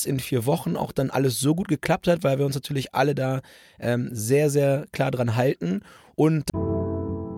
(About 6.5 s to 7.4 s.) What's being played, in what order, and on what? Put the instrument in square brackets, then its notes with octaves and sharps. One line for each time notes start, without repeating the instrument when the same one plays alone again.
[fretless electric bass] F#2 [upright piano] C3 E3 A3 E4
[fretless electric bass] F#2
F#2